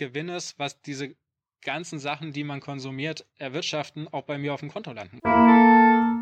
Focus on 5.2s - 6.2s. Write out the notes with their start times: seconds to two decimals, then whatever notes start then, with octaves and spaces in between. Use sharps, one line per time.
5.25 A#3 E4
5.47 A4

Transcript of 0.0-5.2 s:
Gewinnes, was diese ganzen Sachen, die man konsumiert, erwirtschaften, auch bei mir auf dem Konto landen